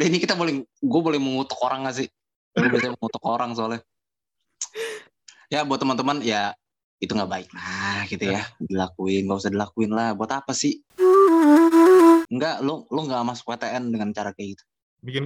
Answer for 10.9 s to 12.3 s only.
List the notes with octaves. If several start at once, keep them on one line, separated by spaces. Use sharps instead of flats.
F#4
G4
E4
D4
E4
E4
F#4
E4